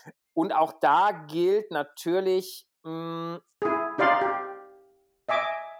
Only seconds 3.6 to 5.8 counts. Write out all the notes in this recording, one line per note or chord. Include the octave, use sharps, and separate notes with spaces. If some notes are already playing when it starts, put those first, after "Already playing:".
E4 G#4
D#4 G4 D5 F5 C6
G4
D#5 E5 G#5 D6